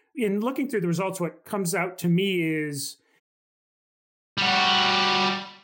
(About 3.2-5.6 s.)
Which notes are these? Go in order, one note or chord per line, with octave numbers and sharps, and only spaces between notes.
G3 F#4